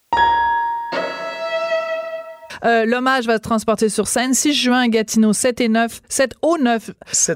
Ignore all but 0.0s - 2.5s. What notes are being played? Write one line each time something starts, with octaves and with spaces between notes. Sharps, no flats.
A#5 G#6
E5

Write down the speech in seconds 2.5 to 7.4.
Euh, L'hommage va se transporter sur scène 6 juin à Gatineau, 7 et 9, 7 au 9 7,